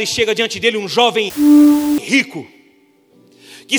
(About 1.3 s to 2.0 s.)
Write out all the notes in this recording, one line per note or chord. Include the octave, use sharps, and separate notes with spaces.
D4